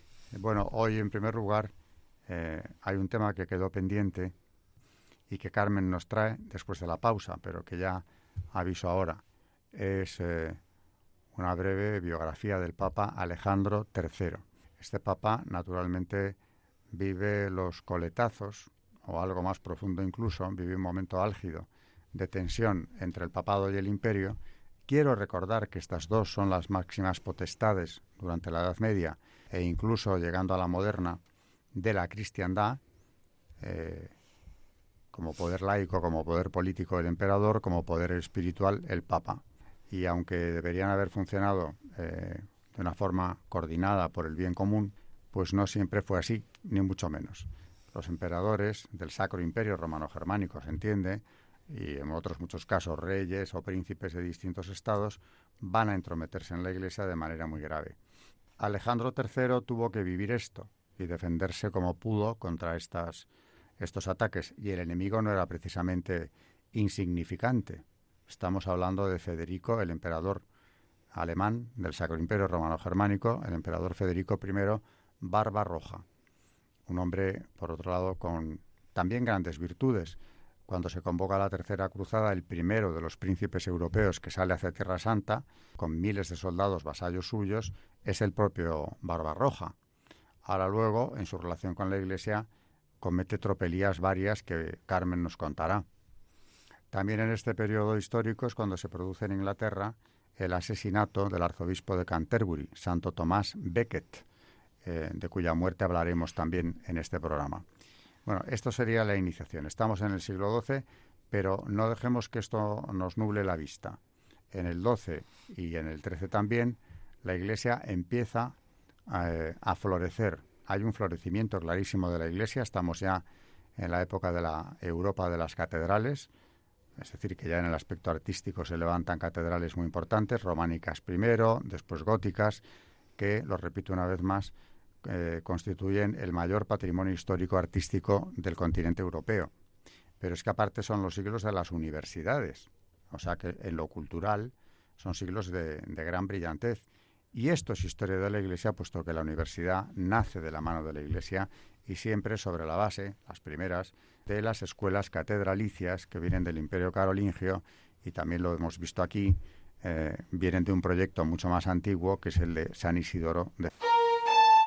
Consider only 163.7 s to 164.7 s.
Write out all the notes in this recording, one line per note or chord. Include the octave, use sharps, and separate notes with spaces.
A#4
A5